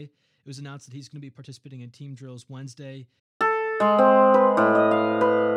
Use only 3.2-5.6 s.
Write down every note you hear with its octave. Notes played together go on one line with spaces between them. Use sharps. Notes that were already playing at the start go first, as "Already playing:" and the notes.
A4
G#3
C4
B4
A2
D#5
F5
B4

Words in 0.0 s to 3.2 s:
It was announced that he's going to be participating in team drills Wednesday.